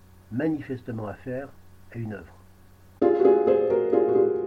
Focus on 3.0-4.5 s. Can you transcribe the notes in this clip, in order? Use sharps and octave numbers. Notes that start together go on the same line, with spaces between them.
F4 G#4
F#4
F4 G#4
G#4 C5
F#4 A#4
F4 G#4
F#4
F4 G#4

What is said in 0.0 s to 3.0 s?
manifestement affaire à une œuvre.